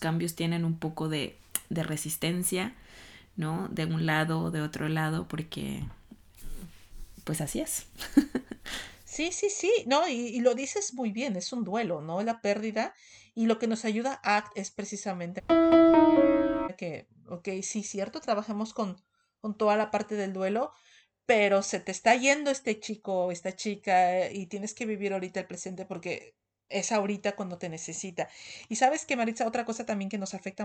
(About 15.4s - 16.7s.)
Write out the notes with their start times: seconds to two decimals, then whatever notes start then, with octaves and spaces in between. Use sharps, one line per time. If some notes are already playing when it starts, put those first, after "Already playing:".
15.49 E4
15.72 E4
15.94 D#4
16.16 C#4